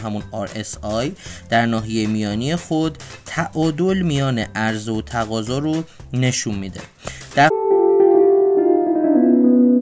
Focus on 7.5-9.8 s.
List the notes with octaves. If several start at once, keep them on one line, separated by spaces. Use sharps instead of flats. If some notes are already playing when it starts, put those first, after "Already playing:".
Already playing: G4 A4
F4 G4
F4 G4
E4 F#4
D#4 F4
E4
D#4
D4 E4
B3 C#4
B3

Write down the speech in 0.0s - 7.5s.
همون RSI در ناحیه میانی خود تعادل میان عرضه و تقاضا رو نشون میده. در